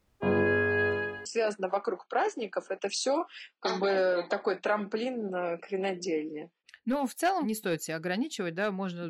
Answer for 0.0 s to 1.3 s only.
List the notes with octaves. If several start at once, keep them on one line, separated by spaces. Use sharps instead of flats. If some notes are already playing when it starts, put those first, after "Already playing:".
G1 G#4